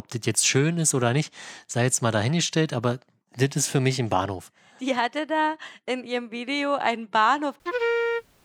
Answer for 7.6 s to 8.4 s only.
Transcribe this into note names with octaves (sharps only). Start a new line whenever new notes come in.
F4
B4
A#4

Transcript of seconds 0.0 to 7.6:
ob das jetzt schön ist oder nicht, sei jetzt mal dahingestellt, aber das ist für mich ein Bahnhof. Die hatte da in ihrem Video einen Bahnhof